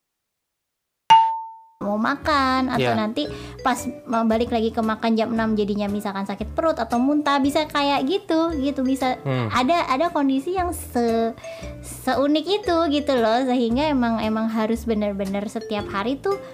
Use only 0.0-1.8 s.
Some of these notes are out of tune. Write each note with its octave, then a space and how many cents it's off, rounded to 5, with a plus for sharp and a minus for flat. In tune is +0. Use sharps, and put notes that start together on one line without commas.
A5 +35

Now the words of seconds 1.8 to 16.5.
mau makan atau Iya. nanti pas mau balik lagi ke makan jam 6 jadinya misalkan sakit perut atau muntah bisa kayak gitu gitu bisa Hmm. ada ada kondisi yang se seunik itu gitu loh sehingga emang emang harus benar-benar setiap hari tuh